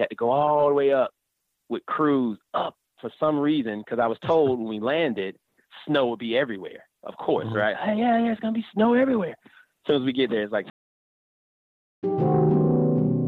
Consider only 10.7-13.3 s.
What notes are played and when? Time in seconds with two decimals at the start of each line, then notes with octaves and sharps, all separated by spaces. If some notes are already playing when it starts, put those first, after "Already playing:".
12.03 F3 F#3 D#4 G4
12.18 C3 D#3 A3 F#4 A4 C5
12.49 G3 B3 C#4
12.96 B2 G3